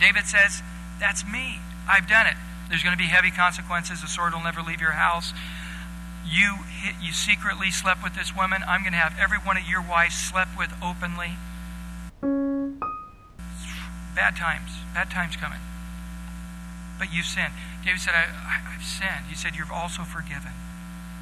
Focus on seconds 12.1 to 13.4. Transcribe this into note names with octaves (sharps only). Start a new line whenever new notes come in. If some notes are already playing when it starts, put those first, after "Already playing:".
C#4
D#6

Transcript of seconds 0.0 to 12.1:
David says, That's me. I've done it. There's going to be heavy consequences. The sword will never leave your house. You hit, you secretly slept with this woman. I'm going to have every one of your wives slept with openly.